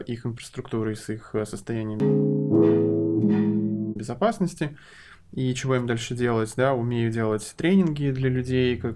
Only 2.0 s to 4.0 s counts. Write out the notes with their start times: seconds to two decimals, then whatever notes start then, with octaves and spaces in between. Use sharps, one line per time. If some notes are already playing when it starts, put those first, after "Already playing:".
Already playing: D3 G#3 C4 G#4
2.50 A2 E3 B3 E4 G#4
3.17 A2 E3 G#3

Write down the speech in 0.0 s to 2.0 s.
их инфраструктурой, с их состоянием